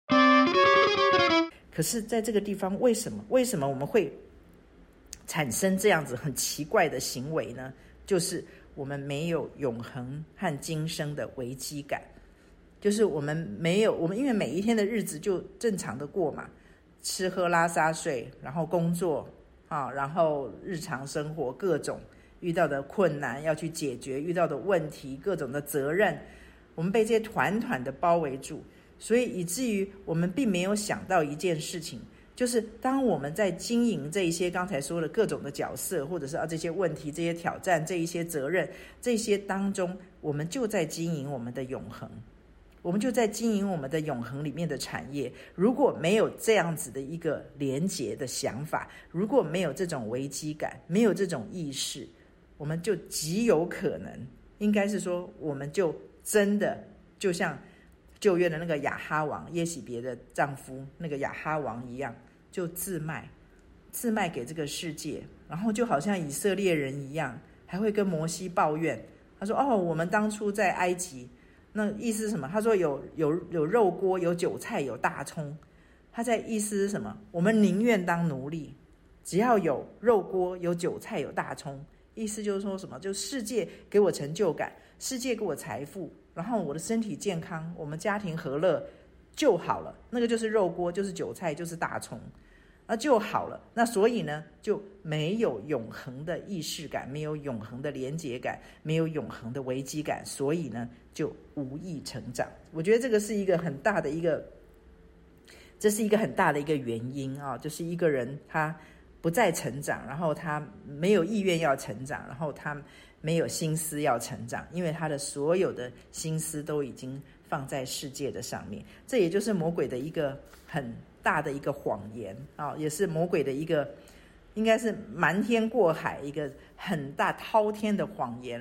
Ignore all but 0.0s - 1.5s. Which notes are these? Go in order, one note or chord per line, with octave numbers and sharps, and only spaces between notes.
C4 D5
F4
F#4 C#5
G4
G4
A4
G#4
G4 C#5
F#4
F4
E4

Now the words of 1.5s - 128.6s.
可是，在这个地方，为什么？为什么我们会产生这样子很奇怪的行为呢？就是我们没有永恒和今生的危机感，就是我们没有我们，因为每一天的日子就正常的过嘛，吃喝拉撒睡，然后工作啊，然后日常生活各种遇到的困难要去解决，遇到的问题各种的责任。我们被这些团团的包围住，所以以至于我们并没有想到一件事情，就是当我们在经营这一些刚才说的各种的角色，或者是啊这些问题、这些挑战、这一些责任这些当中，我们就在经营我们的永恒，我们就在经营我们的永恒里面的产业。如果没有这样子的一个连结的想法，如果没有这种危机感，没有这种意识，我们就极有可能，应该是说，我们就。真的就像旧约的那个亚哈王耶洗别的丈夫那个亚哈王一样，就自卖，自卖给这个世界，然后就好像以色列人一样，还会跟摩西抱怨。他说：“哦，我们当初在埃及，那意思是什么？他说有有有肉锅，有韭菜，有大葱。他在意思是什么？我们宁愿当奴隶，只要有肉锅，有韭菜，有大葱。”意思就是说什么？就世界给我成就感，世界给我财富，然后我的身体健康，我们家庭和乐就好了。那个就是肉锅，就是韭菜，就是大葱，那就好了。那所以呢，就没有永恒的意识感，没有永恒的连结感，没有永恒的危机感，所以呢，就无意成长。我觉得这个是一个很大的一个，这是一个很大的一个原因啊，就是一个人他。不再成长，然后他没有意愿要成长，然后他没有心思要成长，因为他的所有的心思都已经放在世界的上面。这也就是魔鬼的一个很大的一个谎言啊，也是魔鬼的一个应该是瞒天过海一个很大滔天的谎言。